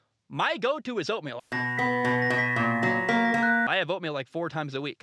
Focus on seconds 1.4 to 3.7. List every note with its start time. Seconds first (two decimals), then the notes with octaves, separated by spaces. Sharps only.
1.52 B2 A#6
1.78 B3 B6
2.05 B2 A#6
2.22 A#6
2.30 B2
2.38 B6
2.56 A#2
2.83 F#3 A#6
3.08 A#3 B6
3.25 A#6
3.34 A#3
3.43 F#6